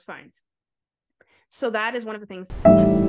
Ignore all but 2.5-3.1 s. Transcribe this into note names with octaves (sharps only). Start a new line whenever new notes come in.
A1 A2 G3 D#4 E5